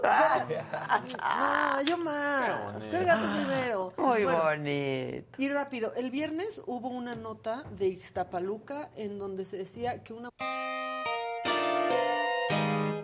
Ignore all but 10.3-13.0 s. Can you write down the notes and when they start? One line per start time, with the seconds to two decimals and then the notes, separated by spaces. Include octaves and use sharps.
10.41 C4 D#5
11.06 A#4 F5
11.45 D4 D#4 F4 A4 A#4 D5 E5
11.90 B4 C5 A#5
12.50 D#3 G3 G#3 G#4 D#5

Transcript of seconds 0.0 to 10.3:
Cuelga. No, yo más. Cuelga tú primero. Muy Bueno, bonito. Y rápido, el viernes hubo una nota de Ixtapaluca en donde se decía que una